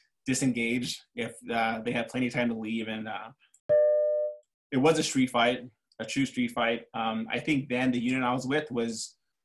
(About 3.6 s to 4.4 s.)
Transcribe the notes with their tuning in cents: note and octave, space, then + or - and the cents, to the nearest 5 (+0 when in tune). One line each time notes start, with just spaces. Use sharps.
B4 +0 D5 +40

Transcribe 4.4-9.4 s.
it was a street fight, a true street fight. Um, I think then the unit I was with was